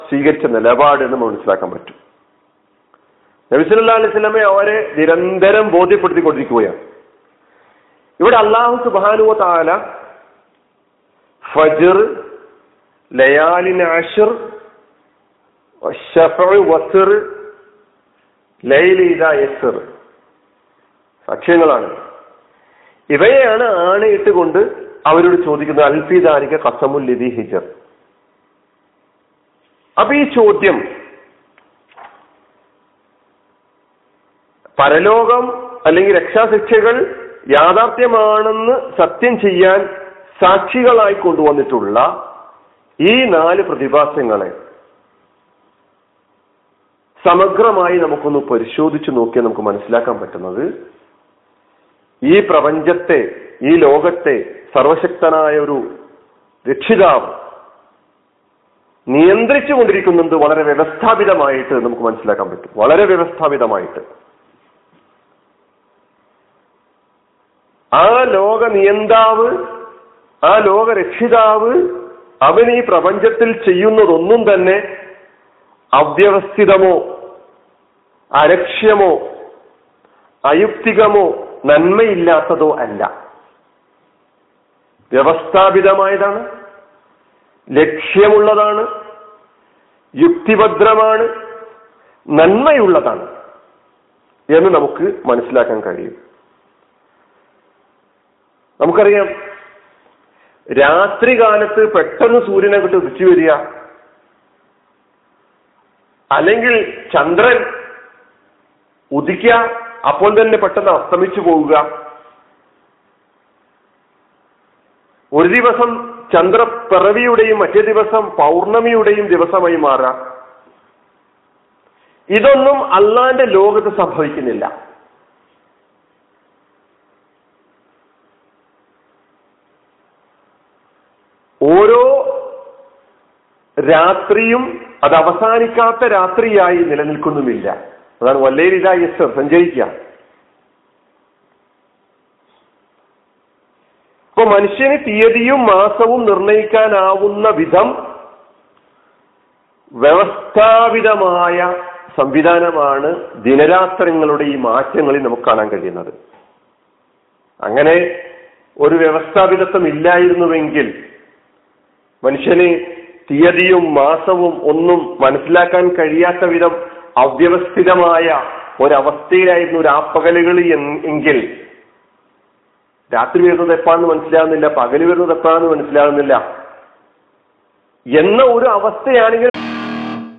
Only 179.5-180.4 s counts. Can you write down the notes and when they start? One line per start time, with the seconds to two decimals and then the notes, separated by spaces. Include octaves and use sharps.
179.55 A#2 D#4